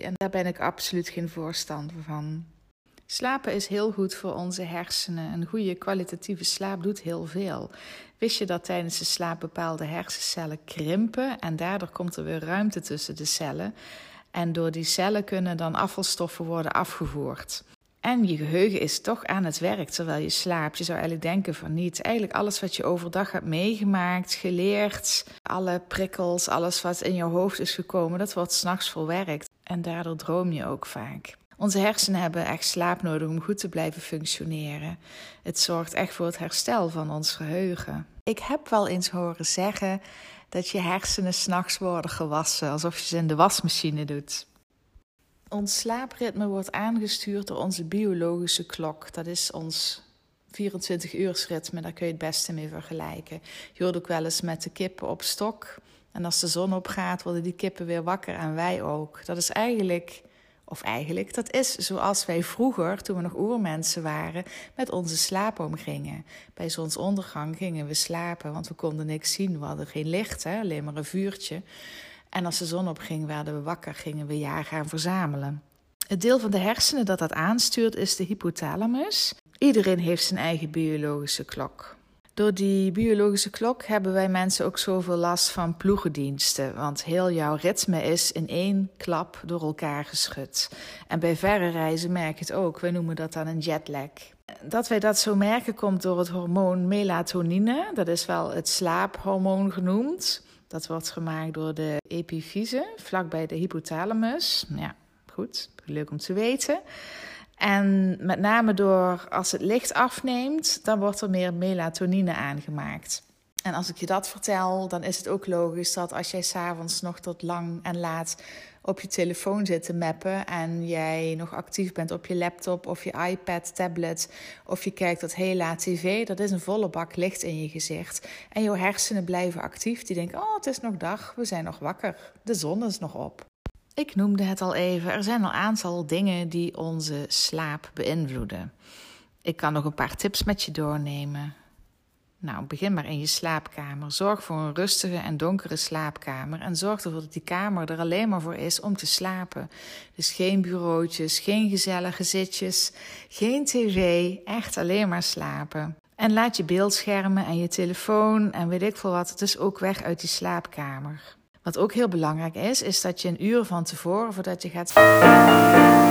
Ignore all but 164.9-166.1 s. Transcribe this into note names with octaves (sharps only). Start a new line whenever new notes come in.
A2 D#5
F3 A#3 D4
A2 F5
F3 A#3 D4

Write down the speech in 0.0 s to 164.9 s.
En daar ben ik absoluut geen voorstander van. Slapen is heel goed voor onze hersenen. Een goede kwalitatieve slaap doet heel veel. Wist je dat tijdens de slaap bepaalde hersencellen krimpen en daardoor komt er weer ruimte tussen de cellen? En door die cellen kunnen dan afvalstoffen worden afgevoerd. En je geheugen is toch aan het werk terwijl je slaapt. Je zou eigenlijk denken van niet. Eigenlijk alles wat je overdag hebt meegemaakt, geleerd, alle prikkels, alles wat in je hoofd is gekomen, dat wordt s'nachts verwerkt. En daardoor droom je ook vaak. Onze hersenen hebben echt slaap nodig om goed te blijven functioneren. Het zorgt echt voor het herstel van ons geheugen. Ik heb wel eens horen zeggen dat je hersenen s'nachts worden gewassen, alsof je ze in de wasmachine doet. Ons slaapritme wordt aangestuurd door onze biologische klok. Dat is ons 24-uursritme, daar kun je het beste mee vergelijken. Je hoort ook wel eens met de kippen op stok. En als de zon opgaat, worden die kippen weer wakker en wij ook. Dat is eigenlijk of eigenlijk, dat is zoals wij vroeger, toen we nog oermensen waren, met onze slaap omgingen. Bij zonsondergang gingen we slapen, want we konden niks zien. We hadden geen licht, hè? alleen maar een vuurtje. En als de zon opging, werden we wakker, gingen we jagen gaan verzamelen. Het deel van de hersenen dat dat aanstuurt is de hypothalamus. Iedereen heeft zijn eigen biologische klok. Door die biologische klok hebben wij mensen ook zoveel last van ploegendiensten. Want heel jouw ritme is in één klap door elkaar geschud. En bij verre reizen merk je het ook. We noemen dat dan een jetlag. Dat wij dat zo merken komt door het hormoon melatonine. Dat is wel het slaaphormoon genoemd. Dat wordt gemaakt door de epifyse, vlakbij de hypothalamus. Ja, goed, leuk om te weten. En met name door als het licht afneemt, dan wordt er meer melatonine aangemaakt. En als ik je dat vertel, dan is het ook logisch dat als jij s'avonds nog tot lang en laat op je telefoon zit te mappen en jij nog actief bent op je laptop of je iPad, tablet of je kijkt tot heel laat tv, dat is een volle bak licht in je gezicht. En jouw hersenen blijven actief. Die denken, oh het is nog dag, we zijn nog wakker, de zon is nog op. Ik noemde het al even, er zijn een aantal dingen die onze slaap beïnvloeden. Ik kan nog een paar tips met je doornemen. Nou, begin maar in je slaapkamer. Zorg voor een rustige en donkere slaapkamer. En zorg ervoor dat die kamer er alleen maar voor is om te slapen. Dus geen bureautjes, geen gezellige zitjes, geen tv. Echt alleen maar slapen. En laat je beeldschermen en je telefoon en weet ik veel wat, dus ook weg uit die slaapkamer. Wat ook heel belangrijk is, is dat je een uur van tevoren, voordat je gaat